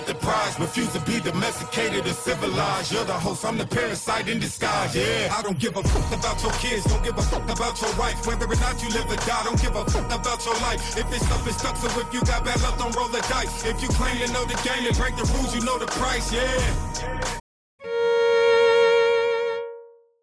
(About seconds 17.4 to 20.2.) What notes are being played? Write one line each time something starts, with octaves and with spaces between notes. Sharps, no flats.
A#4 C#5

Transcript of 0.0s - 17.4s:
get the prize. Refuse to be domesticated or civilized. You're the host, I'm the parasite in disguise. Yeah, I don't give a fuck about your kids. Don't give a fuck about your wife. Whether or not you live or die, don't give a fuck about your life. If it's up, it's stuck. So if you got bad luck, don't roll the dice. If you claim to know the game and break the rules, you know the price. Yeah,